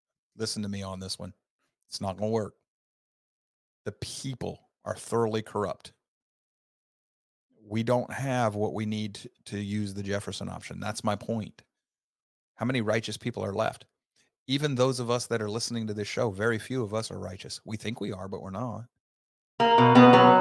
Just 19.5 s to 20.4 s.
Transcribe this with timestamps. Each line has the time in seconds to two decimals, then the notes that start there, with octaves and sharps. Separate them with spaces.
19.60 A#3
19.78 B2
19.95 B2 B3
20.13 F#3 B3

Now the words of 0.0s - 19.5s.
Listen to me on this one. It's not going to work. The people are thoroughly corrupt. We don't have what we need to use the Jefferson option. That's my point. How many righteous people are left? Even those of us that are listening to this show, very few of us are righteous. We think we are, but we're not.